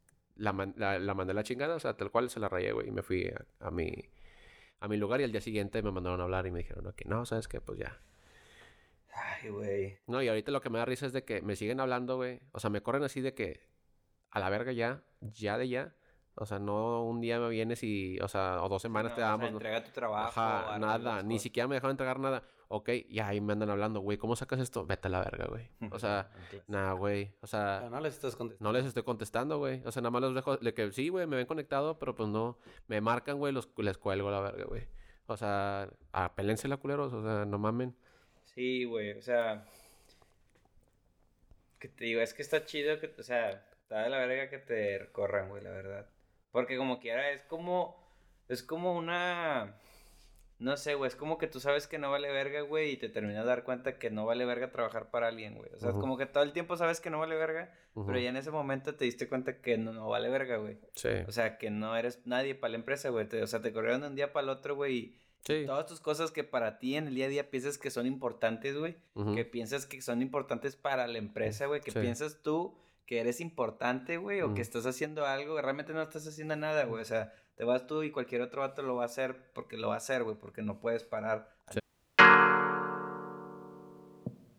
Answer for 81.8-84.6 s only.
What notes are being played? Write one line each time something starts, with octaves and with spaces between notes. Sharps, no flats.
D3 F#3 A#3 G#4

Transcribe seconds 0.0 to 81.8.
la, man- la, la mandé a la chingada, o sea, tal cual se la rayé, güey. Y me fui a, a mi, a mi lugar y al día siguiente me mandaron a hablar y me dijeron, ok, no, ¿sabes qué? Pues ya. Ay, güey. No, y ahorita lo que me da risa es de que me siguen hablando, güey. O sea, me corren así de que a la verga ya, ya de ya. O sea, no un día me vienes y, o sea, o dos semanas No, te o sea, damos. ¿no? entrega tu trabajo. Ajá, nada, ni siquiera me dejaron entregar nada. Ok, ya ahí me andan hablando, güey, ¿cómo sacas esto? Vete a la verga, güey. O sea, nada, güey. O sea, Pero no les estás contestando. no les estoy contestando, güey. O sea, nada más los dejo, de que sí, güey, me ven conectado, pero pues no. Me marcan, güey, los, les cuelgo a la verga, güey. O sea, apélense culeros, o sea, no mamen. Sí, güey, o sea. Que te digo, es que está chido que, o sea, está de la verga que te corran, güey, la verdad. Porque como quiera, es como. Es como una. No sé, güey, es como que tú sabes que no vale verga, güey, y te terminas de dar cuenta que no vale verga trabajar para alguien, güey. O sea, es como que todo el tiempo sabes que no vale verga, Ujú. pero ya en ese momento te diste cuenta que no, no vale verga, güey. Sí. O sea, que no eres nadie para la empresa, güey. O sea, te corrieron de un día para el otro, güey. y Sí. Todas tus cosas que para ti en el día a día piensas que son importantes, güey. Que piensas que son importantes para la empresa, güey. Que Sí. piensas tú que eres importante, güey. O Ujú. que estás haciendo algo. Realmente no estás haciendo nada, güey. O sea, te vas tú y cualquier otro vato lo va a hacer porque lo va a hacer, güey. Porque no puedes parar a Sí.